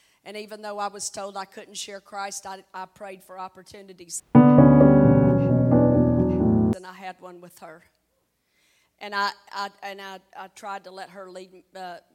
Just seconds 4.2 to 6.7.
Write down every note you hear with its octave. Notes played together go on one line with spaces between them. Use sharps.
D3 B3
D2 C#4
G3 C#4
E1
F#3
B2
E2 D4
E2
F#3
A2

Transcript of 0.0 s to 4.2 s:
And even though I was told I couldn't share Christ, I, I prayed for opportunities,